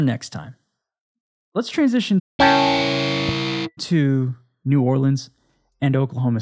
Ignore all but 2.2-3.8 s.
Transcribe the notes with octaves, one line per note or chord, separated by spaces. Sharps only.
C#4 E4 A#4 G5 A5